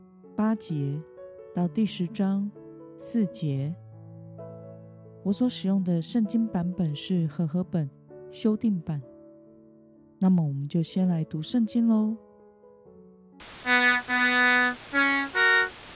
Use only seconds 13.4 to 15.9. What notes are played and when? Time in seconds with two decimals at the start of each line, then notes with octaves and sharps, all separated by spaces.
13.67 B3
14.09 B3
14.93 C#4
15.34 F#4 A#4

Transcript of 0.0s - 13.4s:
八节到第十章四节。我所使用的圣经版本是和合本修订版。那么，我们就先来读圣经喽。